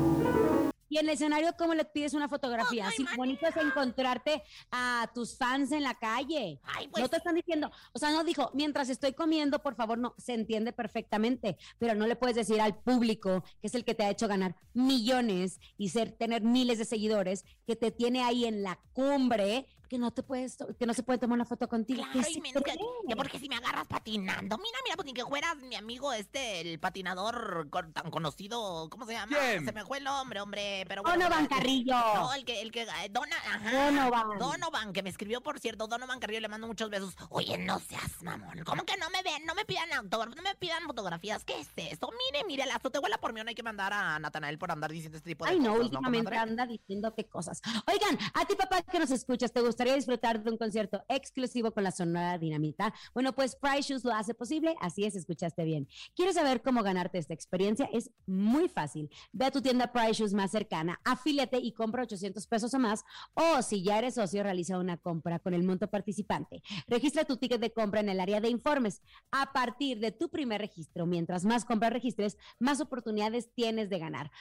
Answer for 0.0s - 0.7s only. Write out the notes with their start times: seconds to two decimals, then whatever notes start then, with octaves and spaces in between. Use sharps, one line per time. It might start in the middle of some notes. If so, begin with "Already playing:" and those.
Already playing: D#2 C#3 E3
0.20 A#4
0.25 B4
0.35 A4
0.44 D#4
0.52 C#4